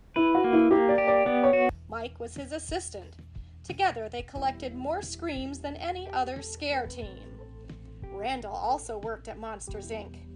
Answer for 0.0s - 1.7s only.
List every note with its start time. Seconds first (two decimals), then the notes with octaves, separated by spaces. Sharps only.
0.16 E4 B4
0.35 F#4
0.44 A#3
0.53 E4
0.71 A#3 G4
0.89 D5
0.98 G4
1.08 D5
1.25 B3 D5
1.43 C#5
1.53 F#4